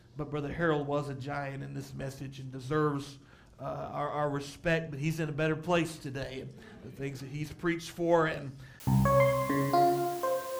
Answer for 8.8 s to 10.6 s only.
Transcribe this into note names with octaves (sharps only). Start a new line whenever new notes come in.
C2
C#5
C6
C#3
F4
C5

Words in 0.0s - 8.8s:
but Brother Harold was a giant in this message and deserves uh, our, our respect, but he's in a better place today. The things that he's preached for and,